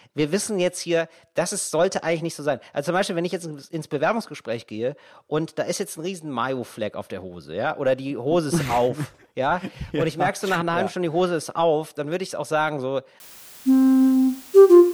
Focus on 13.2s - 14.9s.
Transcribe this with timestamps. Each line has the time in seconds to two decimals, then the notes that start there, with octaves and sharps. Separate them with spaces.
13.66 C4
14.54 G4
14.69 F4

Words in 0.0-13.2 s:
wir wissen jetzt hier, das ist, sollte eigentlich nicht so sein. Also zum Beispiel, wenn ich jetzt ins- Bewerbungsgespräch gehe und da ist jetzt ein riesen Mayo-Fleck auf der Hose, ja, oder die Hose ist auf, ja, und ich merkst du nach einer halben Ja. Stunde, die Hose ist auf, dann würde ich auch sagen so,